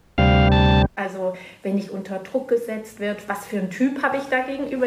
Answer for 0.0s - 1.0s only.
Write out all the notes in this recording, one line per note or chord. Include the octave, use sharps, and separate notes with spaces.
D2 C3 G3 F5
A5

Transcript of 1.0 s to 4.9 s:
Also wenn ich unter Druck gesetzt wird, was für ein Typ habe ich da gegenüber,